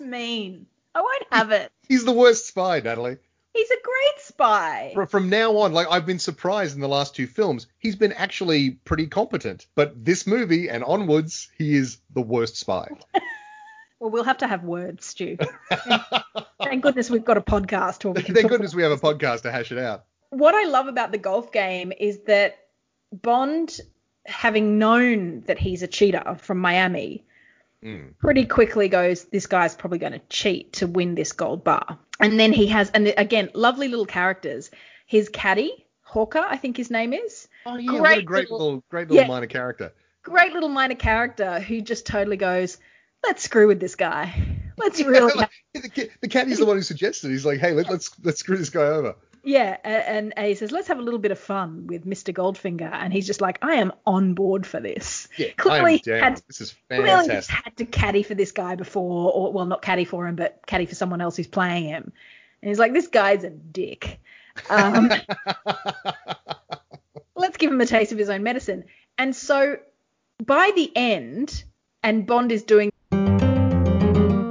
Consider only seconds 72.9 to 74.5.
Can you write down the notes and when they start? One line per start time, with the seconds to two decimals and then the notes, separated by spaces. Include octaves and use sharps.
73.12 G3
73.26 G2
73.41 G2 C4
73.56 G2
73.71 F2
73.86 G3
74.00 F2 G#3
74.14 G3 G#3
74.30 A#3